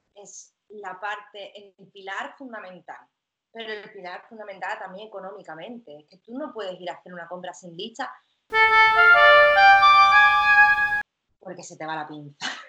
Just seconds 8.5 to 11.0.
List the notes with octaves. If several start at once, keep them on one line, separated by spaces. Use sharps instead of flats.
A4
A4
F5
D5
G5
D6
G#5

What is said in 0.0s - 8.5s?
Es la parte, el pilar fundamental. Pero el pilar fundamental también económicamente. Es que tú no puedes ir a hacer una compra sin lista